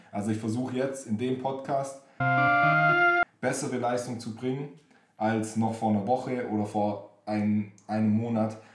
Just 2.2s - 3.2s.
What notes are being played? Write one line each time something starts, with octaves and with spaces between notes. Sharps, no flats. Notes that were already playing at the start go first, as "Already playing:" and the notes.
Already playing: C3 F5
D4
D#3
F4